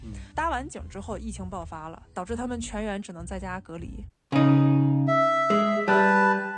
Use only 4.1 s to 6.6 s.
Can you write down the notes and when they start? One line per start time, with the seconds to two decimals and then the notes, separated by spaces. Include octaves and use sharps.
4.32 C#3 D#4
5.07 E5
5.50 G#3
5.88 G3 B4 A5